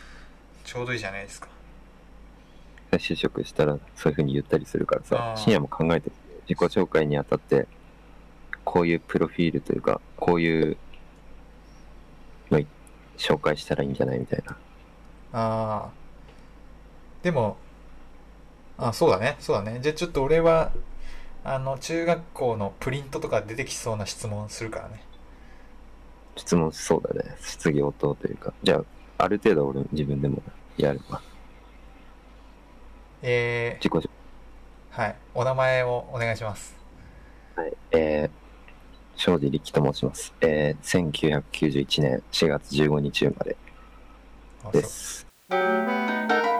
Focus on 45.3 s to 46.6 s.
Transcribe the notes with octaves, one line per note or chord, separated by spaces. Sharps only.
F#3 G4 G5
A3
B3
D#4
D#4 A4 A#4 F#5
F5 B5